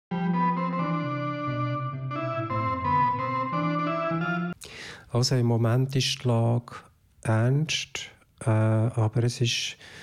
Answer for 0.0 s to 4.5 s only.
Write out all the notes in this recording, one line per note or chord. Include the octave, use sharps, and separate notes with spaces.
F3 G3
B3
C4
C4
E3 D4
C3
B2
C3
C3
D4
B2 E4
A2
A2 C4
F2
D3 B3
B2
A2
B2 C4
E3 D4
D4
E4
E3
F3 F4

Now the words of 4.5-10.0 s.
Also im Moment ist die Lage ernst, äh, aber es ist